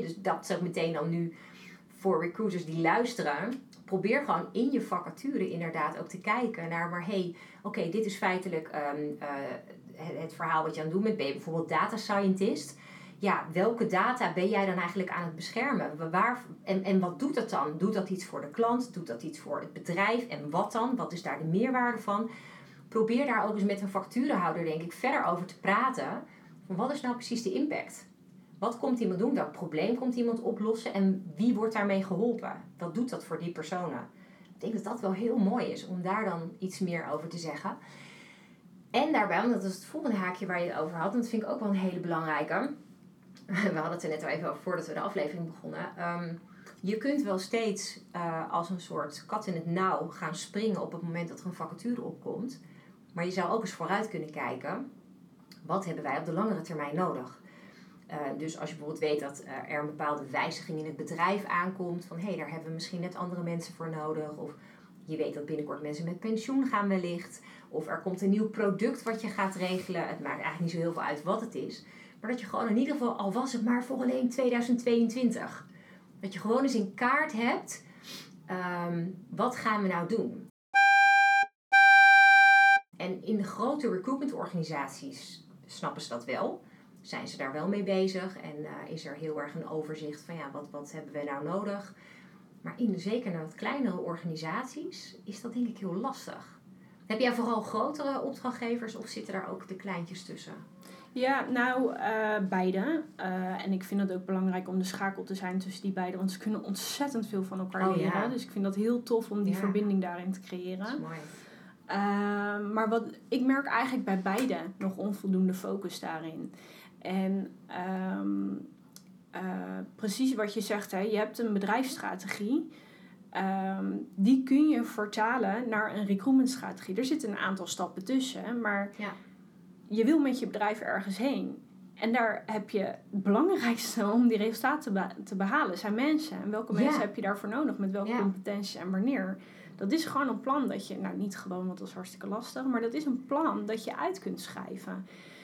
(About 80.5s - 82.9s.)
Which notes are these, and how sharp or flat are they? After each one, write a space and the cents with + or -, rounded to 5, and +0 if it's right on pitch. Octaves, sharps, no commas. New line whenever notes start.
G5 +20
G5 +5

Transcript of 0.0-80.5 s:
Dus dat zeg meteen dan nu voor recruiters die luisteren. Probeer gewoon in je vacature inderdaad ook te kijken naar, maar hey, oké, dit is feitelijk ehm, eh, het, verhaal wat je aan het doen bent. Ben je bijvoorbeeld data scientist? Ja, welke data ben jij dan eigenlijk aan het beschermen? Waar, en, en wat doet dat dan? Doet dat iets voor de klant? Doet dat iets voor het bedrijf? En wat dan? Wat is daar de meerwaarde van? Probeer daar ook eens met een facturenhouder, denk ik, verder over te praten. Wat is nou precies de impact? Wat komt iemand doen? Welk probleem komt iemand oplossen? En wie wordt daarmee geholpen? Wat doet dat voor die personen? Ik denk dat dat wel heel mooi is om daar dan iets meer over te zeggen. En daarbij, want dat is het volgende haakje waar je het over had, en dat vind ik ook wel een hele belangrijke. We hadden het er net al even over voordat we de aflevering begonnen. Ehm, je kunt wel steeds uh, als een soort kat in het nauw gaan springen op het moment dat er een vacature opkomt. Maar je zou ook eens vooruit kunnen kijken. Wat hebben wij op de langere termijn nodig? Uh, dus als je bijvoorbeeld weet dat uh, er een bepaalde wijziging in het bedrijf aankomt, van hé, hey, daar hebben we misschien net andere mensen voor nodig. Of je weet dat binnenkort mensen met pensioen gaan wellicht. Of er komt een nieuw product wat je gaat regelen. Het maakt eigenlijk niet zo heel veel uit wat het is. Maar dat je gewoon in ieder geval, al was het maar voor alleen 2022. Dat je gewoon eens in kaart hebt, um, wat gaan we nou doen?